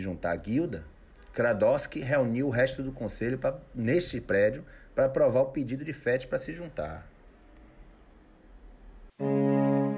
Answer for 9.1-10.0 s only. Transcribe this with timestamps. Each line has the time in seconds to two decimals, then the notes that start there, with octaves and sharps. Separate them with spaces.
9.20 C#3 G#3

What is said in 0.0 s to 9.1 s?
juntar à guilda, Kradowski reuniu o resto do conselho pra, neste prédio para aprovar o pedido de Fett para se juntar.